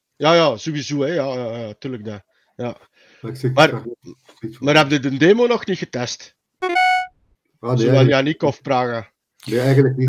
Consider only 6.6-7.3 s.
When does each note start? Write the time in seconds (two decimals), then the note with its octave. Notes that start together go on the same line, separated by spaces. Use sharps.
6.62 F#4
6.69 F4
6.75 F#5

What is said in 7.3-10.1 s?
Ah, nee, Zowel eigenlijk, Yannick of Praga? nee, eigenlijk niet.